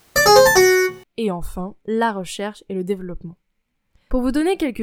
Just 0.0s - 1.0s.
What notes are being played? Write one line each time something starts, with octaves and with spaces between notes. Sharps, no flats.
D5
G#4
C5
A5
F#4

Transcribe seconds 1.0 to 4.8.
et enfin la recherche et le développement. Pour vous donner quelques